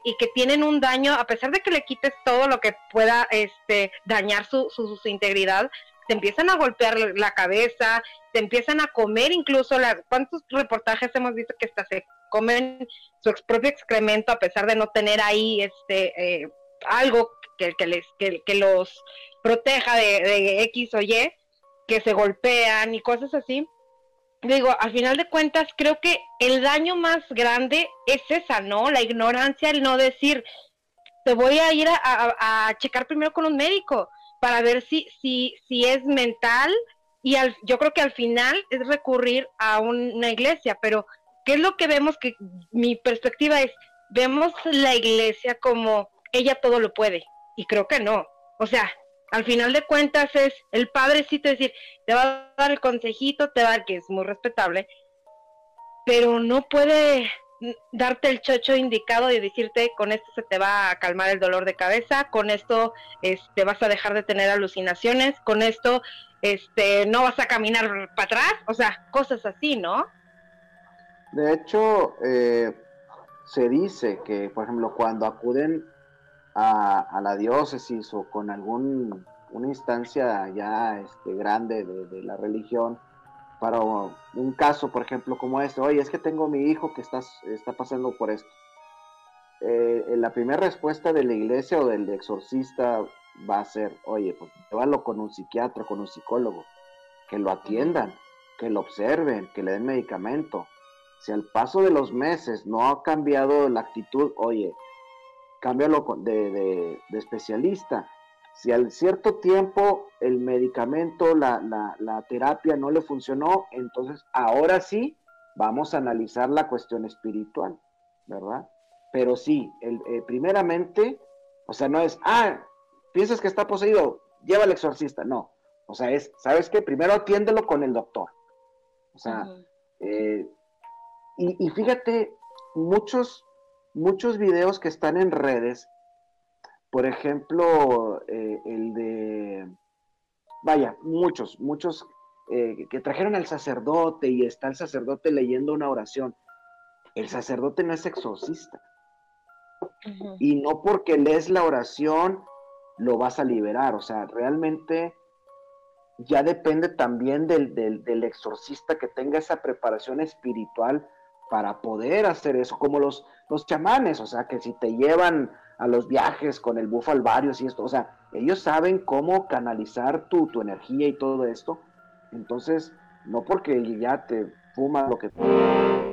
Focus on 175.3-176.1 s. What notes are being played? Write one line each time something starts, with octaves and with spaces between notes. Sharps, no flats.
F2 C3 G3 A#3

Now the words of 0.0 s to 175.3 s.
y que tienen un daño, a pesar de que le quites todo lo que pueda este, dañar su, su, su integridad, te empiezan a golpear la cabeza, te empiezan a comer incluso, la, ¿cuántos reportajes hemos visto que hasta se comen su propio excremento a pesar de no tener ahí este eh, algo que, les, que, los proteja de X o Y, que se golpean y cosas así? Digo, al final de cuentas, creo que el daño más grande es esa, ¿no? La ignorancia, el no decir, te voy a ir a, checar primero con un médico para ver si, si, si es mental y al, yo creo que al final es recurrir a una iglesia, pero ¿qué es lo que vemos? Que mi perspectiva es, vemos la iglesia como ella todo lo puede y creo que no. O sea, al final de cuentas es el padrecito decir, te va a dar el consejito, te va que es muy respetable, pero no puede darte el chocho indicado y decirte con esto se te va a calmar el dolor de cabeza, con esto este vas a dejar de tener alucinaciones, con esto este no vas a caminar para atrás, o sea, cosas así, ¿no? De hecho, eh, se dice que, por ejemplo, cuando acuden a, la diócesis o con algún una instancia ya este, grande de, de, la religión para un caso, por ejemplo, como este, oye, es que tengo mi hijo que está, está pasando por esto. Eh, la primera respuesta de la iglesia o del exorcista va a ser, oye, pues llévalo con un psiquiatra, con un psicólogo, que lo atiendan, que lo observen, que le den medicamento. Si al paso de los meses no ha cambiado la actitud, oye, cámbialo de, de, de, especialista. Si al cierto tiempo el medicamento, la, la, la, terapia no le funcionó, entonces ahora sí vamos a analizar la cuestión espiritual, ¿verdad? Pero sí, el, eh, primeramente, o sea, no es, ah, piensas que está poseído, lleva al exorcista, no. O sea, es, ¿sabes qué? Primero atiéndelo con el doctor. O sea, uh -huh. eh, y, y fíjate, muchos muchos videos que están en redes por ejemplo, eh, el de, vaya, muchos, muchos eh, que trajeron al sacerdote y está el sacerdote leyendo una oración. El sacerdote no es exorcista. Y no porque lees la oración lo vas a liberar. O sea, realmente ya depende también del, del, exorcista que tenga esa preparación espiritual para poder hacer eso, como los, los chamanes, o sea, que si te llevan a los viajes con el bufo alvarios y esto, o sea, ellos saben cómo canalizar tu, tu energía y todo esto, entonces, no porque ya te fumas lo que